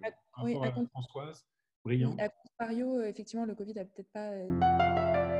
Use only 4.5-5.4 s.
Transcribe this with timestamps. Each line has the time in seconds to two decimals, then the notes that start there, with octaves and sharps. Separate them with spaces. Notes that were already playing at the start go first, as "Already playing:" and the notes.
Already playing: F2 C3 F3
4.62 F#5
4.80 F5
4.97 E5
5.14 D5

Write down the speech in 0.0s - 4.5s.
oui, Françoise, brillant. à contrario, effectivement, le Covid a peut-être pas